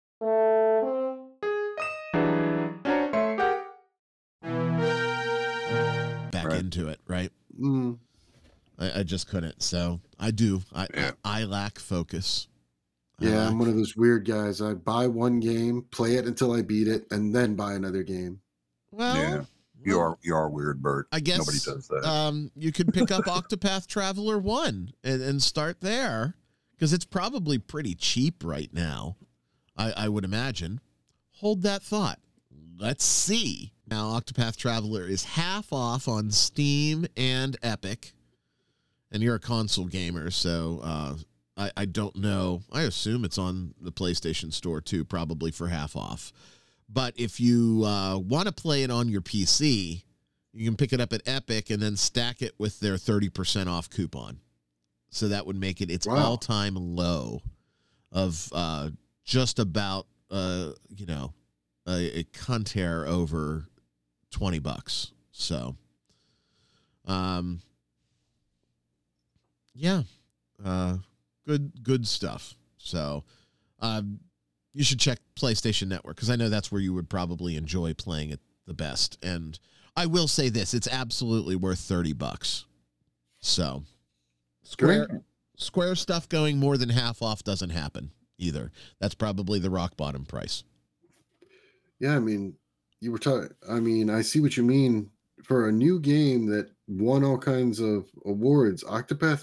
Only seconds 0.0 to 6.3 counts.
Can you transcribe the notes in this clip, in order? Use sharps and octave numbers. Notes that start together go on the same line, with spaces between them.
A3
C4
G#4
D#5 D#6 E7
E3 F#3 G3 D4 D#4 G#4
C#4 D4 F#4 C5 C#5 A#5
A3 C#5 E5 C6 C#7
G4 G#4 A#4 F#5 G5
B2 E3
A#4 G5
A#3
A#2 D#3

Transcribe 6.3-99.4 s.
back Right. into it, right? Mm, I, I just couldn't. So I do. I, Yeah. I, I lack focus. I yeah, I'm one of those weird guys. I buy one game, play it until I beat it, and then buy another game. well, Yeah. You are you are weird, Bert. I guess nobody does that. Um, you could pick up Octopath Traveler One and, and start there because it's probably pretty cheap right now. I, I would imagine. Hold that thought. Let's see. Now, Octopath Traveler is half off on Steam and Epic, and you're a console gamer, so uh, I, I don't know. I assume it's on the PlayStation Store too, probably for half off. But if you uh, want to play it on your PC, you can pick it up at Epic and then stack it with their 30% off coupon. So that would make it its Wow. all time low of uh, just about, uh, you know, a, a conter over 20 bucks. So, um, yeah, uh, good, good stuff. So, um, you should check PlayStation Network because I know that's where you would probably enjoy playing it the best. And I will say this: it's absolutely worth thirty bucks. So, Square Great. Square stuff going more than half off doesn't happen either. That's probably the rock bottom price. Yeah, I mean, you were talking. I mean, I see what you mean. For a new game that won all kinds of awards, Octopath